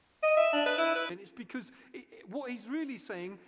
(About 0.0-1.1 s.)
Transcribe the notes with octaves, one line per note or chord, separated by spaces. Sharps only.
D#5
E5
D4
B4
E4
B4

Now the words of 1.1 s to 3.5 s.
and it's because it, what he's really saying